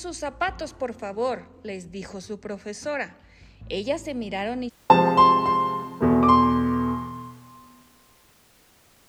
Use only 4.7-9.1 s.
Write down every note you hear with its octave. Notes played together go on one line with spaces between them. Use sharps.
C3 F3 G#3 C4 A5
C6
C6
E2 B2 A3
D6
C6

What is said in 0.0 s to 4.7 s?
sus zapatos, por favor, les dijo su profesora. Ellas se miraron y